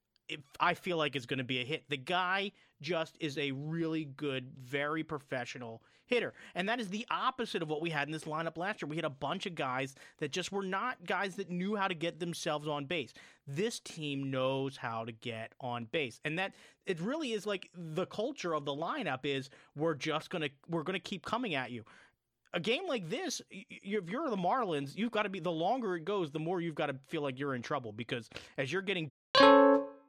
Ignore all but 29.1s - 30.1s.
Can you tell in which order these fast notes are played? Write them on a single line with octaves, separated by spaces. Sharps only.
C5 C#5 C#4 A4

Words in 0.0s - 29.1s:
it, I feel like it's going to be a hit. The guy just is a really good, very professional hitter. And that is the opposite of what we had in this lineup last year. We had a bunch of guys that just were not guys that knew how to get themselves on base. This team knows how to get on base. And that it really is like the culture of the lineup is we're just going to we're going to keep coming at you a game like this, if you're the Marlins, you've got to be the longer it goes, the more you've got to feel like you're in trouble because as you're getting